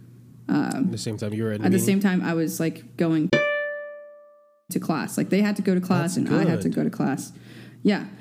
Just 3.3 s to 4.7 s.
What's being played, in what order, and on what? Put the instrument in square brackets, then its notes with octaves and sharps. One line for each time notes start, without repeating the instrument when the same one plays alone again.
[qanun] D5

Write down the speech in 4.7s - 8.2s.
to class. Like they had to go to class That's and I had to go to class. Yeah.